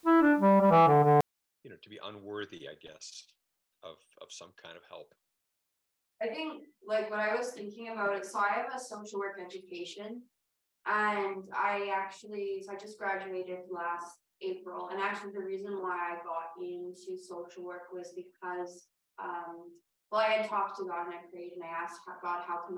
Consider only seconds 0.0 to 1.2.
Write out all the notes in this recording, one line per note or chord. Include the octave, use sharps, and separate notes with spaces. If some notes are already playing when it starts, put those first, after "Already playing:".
E4
D4
G3
G3
E3
D3
D3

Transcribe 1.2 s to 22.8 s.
you know to be unworthy i guess of of some kind of help I think like what I was thinking about it, so I have a social work education. And I actually, so I just graduated last April, and actually the reason why I got into social work was because. Um, well, I had talked to God and I prayed and I asked God, how can